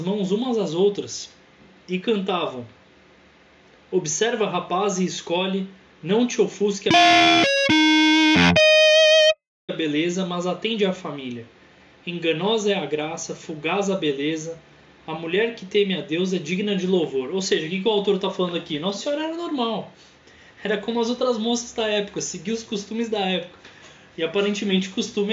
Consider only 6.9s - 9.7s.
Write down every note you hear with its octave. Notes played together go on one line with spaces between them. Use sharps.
E4 F5
C#5
D#4
F2
D#5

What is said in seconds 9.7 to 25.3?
a beleza, mas atende à família. Enganosa é a graça, fugaz a beleza, a mulher que teme a Deus é digna de louvor. Ou seja, o que, o autor está falando aqui? Nossa Senhora era normal. Era como as outras moças da época, seguia os costumes da época. E aparentemente o costume